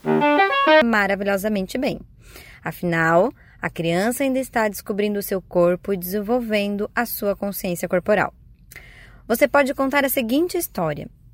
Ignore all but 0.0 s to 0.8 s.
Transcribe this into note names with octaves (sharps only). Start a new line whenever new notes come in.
D#2
D4
G4
C#5
D#4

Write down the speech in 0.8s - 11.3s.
maravilhosamente bem. Afinal, a criança ainda está descobrindo o seu corpo e desenvolvendo a sua consciência corporal. Você pode contar a seguinte história: